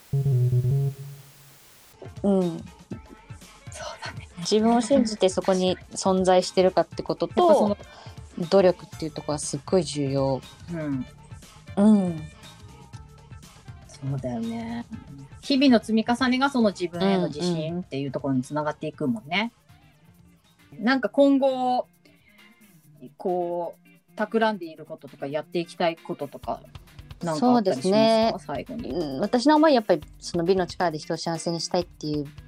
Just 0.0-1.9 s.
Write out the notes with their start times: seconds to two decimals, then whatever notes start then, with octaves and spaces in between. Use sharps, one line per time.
0.13 C#3
0.25 C#3
0.32 B2
0.52 B2
0.64 B2
0.71 C#3